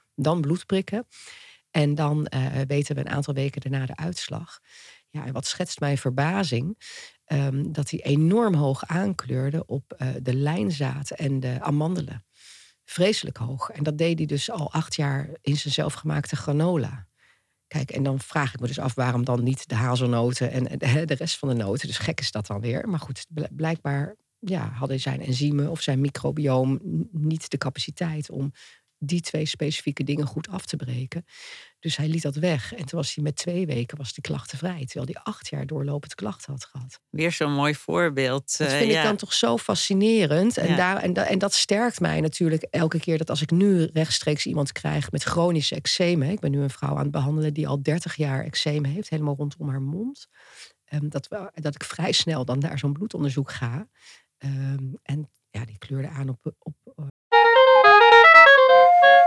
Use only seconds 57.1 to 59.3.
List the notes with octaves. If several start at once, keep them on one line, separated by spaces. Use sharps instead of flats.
A#4 G#5
A#4
A#5
C5
C5 A#5
G#5
G#4 F5
G#5
A#4
A#4
E5
E5 A#5
C#5
C#6
C5
C5 F5
C#5